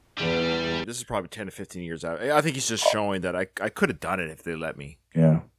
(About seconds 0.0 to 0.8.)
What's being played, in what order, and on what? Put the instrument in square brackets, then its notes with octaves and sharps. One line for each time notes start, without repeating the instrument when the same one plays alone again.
[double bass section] E2 [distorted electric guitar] G3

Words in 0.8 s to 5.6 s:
This is probably 10 to 15 years out. I think he's just showing that I, I could have done it if they let me. Yeah.